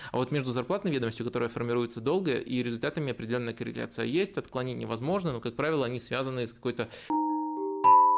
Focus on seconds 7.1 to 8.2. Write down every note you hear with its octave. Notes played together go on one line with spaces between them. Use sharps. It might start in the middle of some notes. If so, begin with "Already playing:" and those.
Already playing: D#4 C5 G#5 A#5
D#4
G4
C5 A5 B5